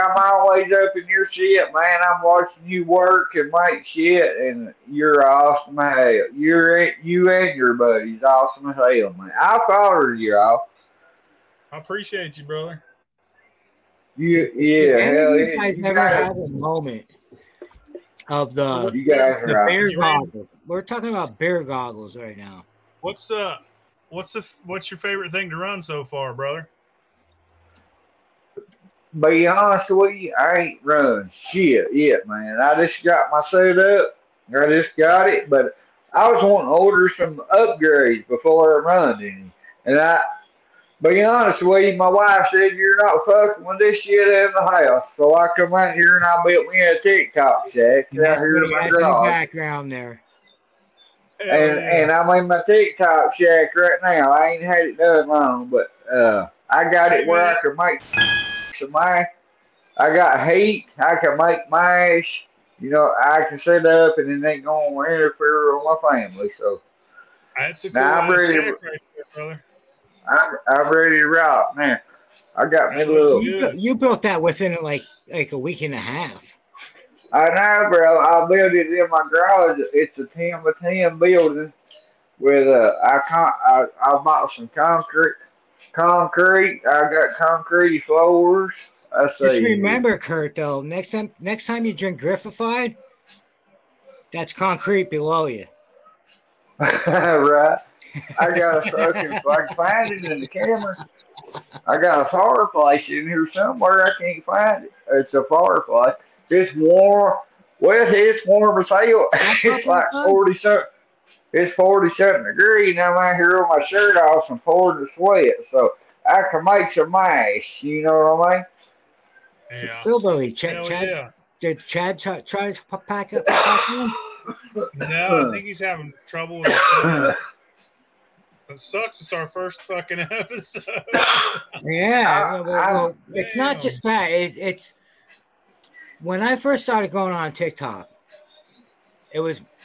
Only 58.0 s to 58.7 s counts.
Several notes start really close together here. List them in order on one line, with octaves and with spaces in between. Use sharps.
D#7 G#6 G7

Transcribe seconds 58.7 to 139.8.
some mash. I got heat. I can make mash. You know, I can set up and it ain't going to interfere with my family. So That's a cool Nah, I'm ready to- shack right there, brother. I'm, I'm ready to rock now. I got me a That looks little. You, you built that within like like a week and a half. I know, bro. I built it in my garage. It's a 10 by 10 building with uh, I con- I, I bought some concrete. Concrete. I got concrete floors. Just remember, Kurt, though, next time next time you drink Griffified, that's concrete below you. right. I got a fucking. I can find it in the camera. I got a fireplace in here somewhere. I can't find it. It's a fireplace. It's warm. Well, it's warm as hell. It's like forty something. It's forty something degrees. And I'm out here with my shirt off and pouring the sweat, so I can make some mash. You know what I mean? Yeah. Philbilly, Ch- Hell Chad, yeah. did Chad try, try to pack up? No, I think he's having trouble with the. It sucks. It's our first fucking episode. Yeah, I- well, well, ah. it's not just that. It, it's when I first started going on TikTok. It was